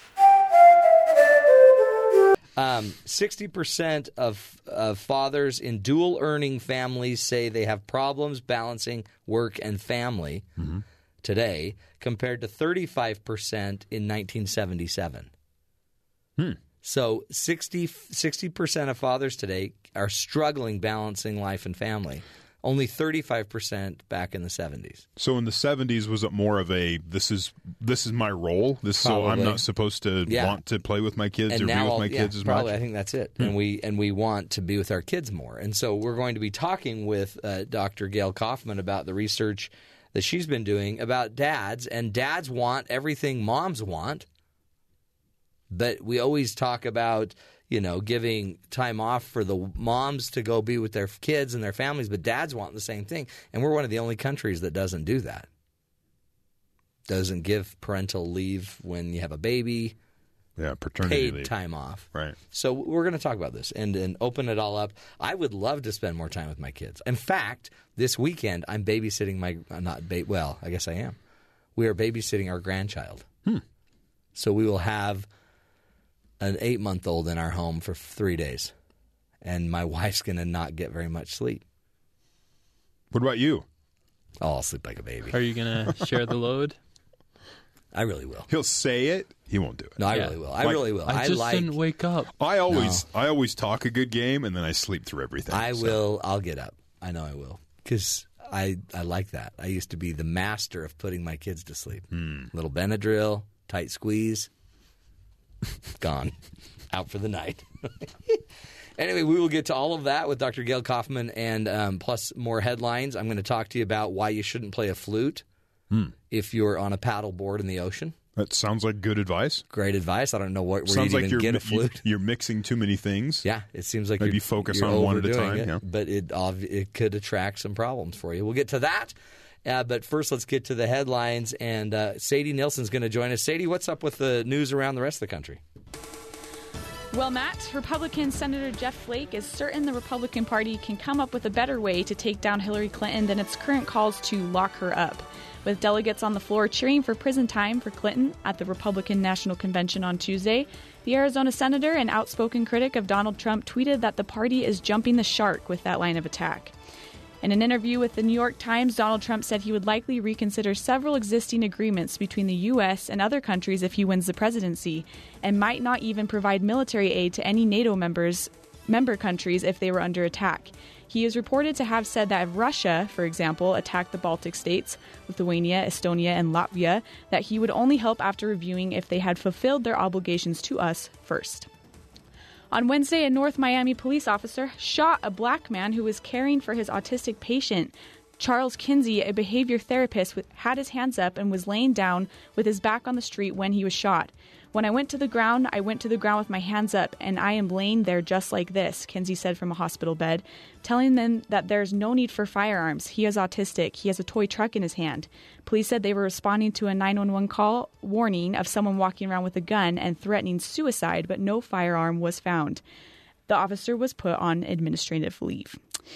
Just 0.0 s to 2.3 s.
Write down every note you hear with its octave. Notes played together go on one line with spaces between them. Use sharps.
G5
F5
E5
E5
D5
C5
A4
G4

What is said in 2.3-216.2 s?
Um, Sixty percent of, of fathers in dual earning families say they have problems balancing work and family today, compared to thirty five percent in nineteen seventy seven. So 60 percent of fathers today are struggling balancing life and family. Only thirty five percent back in the seventies. So in the '70s, was it more of a this is this is my role? This so I'm not supposed to Yeah. want to play with my kids and or be with my yeah, kids as probably, I much. Hmm. think that's it. And we and we want to be with our kids more. And so we're going to be talking with uh, Dr. Gayle Kaufman about the research that she's been doing about dads. And dads want everything moms want, but we always talk about you know giving time off for the moms to go be with their kids and their families, but dads want the same thing. And we're one of the only countries that doesn't do that. Doesn't give parental leave when you have a baby Yeah, paternity paid leave. time off. Right. So we're going to talk about this and, and open it all up. I would love to spend more time with my kids. In fact, this weekend I'm babysitting my uh, not ba- well, I guess I am. We are babysitting our grandchild. Hmm. So we will have an eight month old in our home for three days, and my wife's going to not get very much sleep. What about you? Oh, I'll sleep like a baby. Are you going to share the load? I really will. He'll say it. He won't do it. No, I Yeah. really will. I Like- really will. I just like. didn't wake up. I always I always talk a good game and then I sleep through everything. I so. will. I'll get up. I know I will because I I like that. I used to be the master of putting my kids to sleep. Hmm. Little Benadryl, tight squeeze, gone, out for the night. anyway, we will get to all of that with Dr. Gayle Kaufman and um, plus more headlines. I'm going to talk to you about why you shouldn't play a flute Hmm. if you're on a paddle board in the ocean. That sounds like good advice. Great advice. I don't know what, where sounds you'd like even you're get a you- flute. you're mixing too many things. Yeah, it seems like Maybe you're, focus on one at a time, it, yeah. But it it could attract some problems for you. We'll get to that. Uh, but first, let's get to the headlines. And uh, Sadie Nilsson's going to join us. Sadie, what's up with the news around the rest of the country? Well, Matt, Republican Senator Jeff Flake is certain the Republican Party can come up with a better way to take down Hillary Clinton than its current calls to lock her up. With delegates on the floor cheering for prison time for Clinton at the Republican National Convention on Tuesday, the Arizona senator and outspoken critic of Donald Trump tweeted that the party is jumping the shark with that line of attack. In an interview with the New York Times, Donald Trump said he would likely reconsider several existing agreements between the U.S. and other countries if he wins the presidency, and might not even provide military aid to any NATO members member countries if they were under attack. He is reported to have said that if Russia, for example, attacked the Baltic states, Lithuania, Estonia, and Latvia, that he would only help after reviewing if they had fulfilled their obligations to us first. On Wednesday, a North Miami police officer shot a black man who was caring for his autistic patient. Charles Kinsey, a behavior therapist, had his hands up and was laying down with his back on the street when he was shot. When I went to the ground, I went to the ground with my hands up, and I am laying there just like this, Kinsey said from a hospital bed, telling them that there's no need for firearms. He is autistic. He has a toy truck in his hand. Police said they were responding to a 911 call warning of someone walking around with a gun and threatening suicide, but no firearm was found. The officer was put on administrative leave.